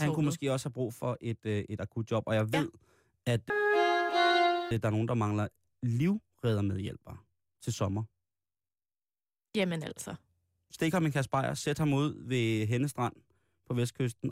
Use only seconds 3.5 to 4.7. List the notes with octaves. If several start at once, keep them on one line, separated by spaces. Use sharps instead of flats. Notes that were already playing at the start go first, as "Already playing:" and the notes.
Already playing: G#4
F4
F4 F#4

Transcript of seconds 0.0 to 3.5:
han kunne måske også have brug for et, øh, et akut job, og jeg ved, ja. At